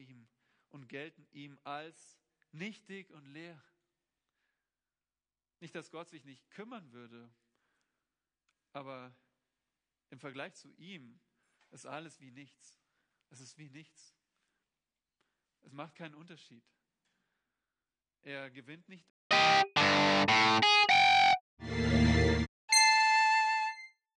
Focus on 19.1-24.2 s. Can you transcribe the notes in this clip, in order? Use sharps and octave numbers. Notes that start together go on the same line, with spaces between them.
G4 D#5
G2 D3
A2
G#4
F#5 G5
D#2 A2 A#3 A6 B6 C7
A5 C7